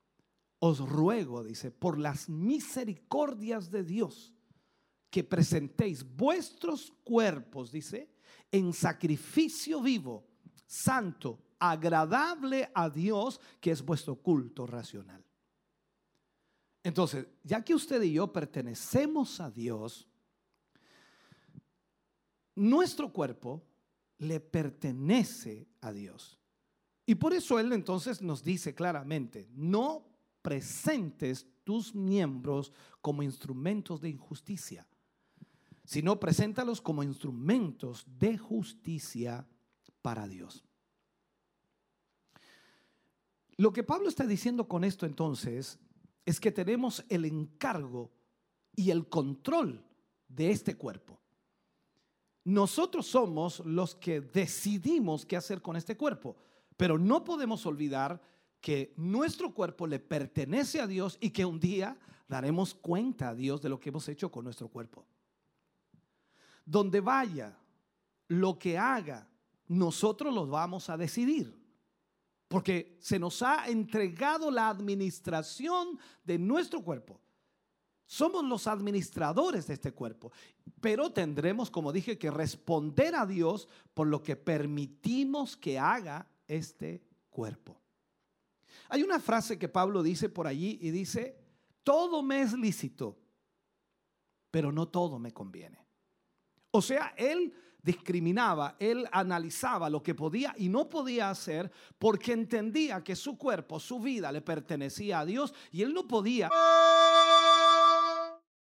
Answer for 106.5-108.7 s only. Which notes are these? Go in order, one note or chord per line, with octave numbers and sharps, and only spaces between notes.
E4 E5 D6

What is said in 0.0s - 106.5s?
os ruego, dice, por las misericordias de Dios, que presentéis vuestros cuerpos, dice, en sacrificio vivo, santo, agradable a Dios, que es vuestro culto racional. Entonces, ya que usted y yo pertenecemos a Dios, nuestro cuerpo le pertenece a Dios. Y por eso Él entonces nos dice claramente, no presentes tus miembros como instrumentos de injusticia, sino preséntalos como instrumentos de justicia para Dios. Lo que Pablo está diciendo con esto entonces es que tenemos el encargo y el control de este cuerpo. Nosotros somos los que decidimos qué hacer con este cuerpo, pero no podemos olvidar que nuestro cuerpo le pertenece a Dios y que un día daremos cuenta a Dios de lo que hemos hecho con nuestro cuerpo. Donde vaya, lo que haga, nosotros lo vamos a decidir. Porque se nos ha entregado la administración de nuestro cuerpo. Somos los administradores de este cuerpo, pero tendremos, como dije, que responder a Dios por lo que permitimos que haga este cuerpo. Hay una frase que Pablo dice por allí y dice, todo me es lícito, pero no todo me conviene. O sea, él discriminaba, él analizaba lo que podía y no podía hacer porque entendía que su cuerpo, su vida le pertenecía a Dios y él no podía